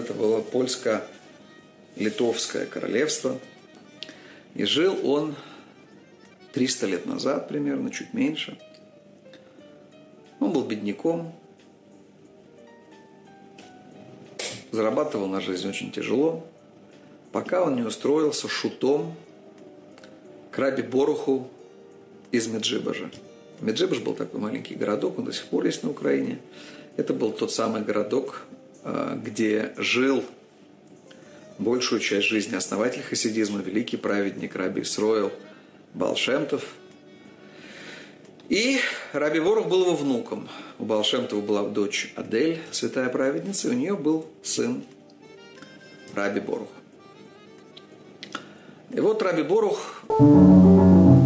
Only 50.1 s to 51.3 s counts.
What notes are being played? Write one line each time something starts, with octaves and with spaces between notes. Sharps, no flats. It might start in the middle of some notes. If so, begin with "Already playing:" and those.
Already playing: A4
D3
F#2
F#2
F#2 G4
F#2
E3
C3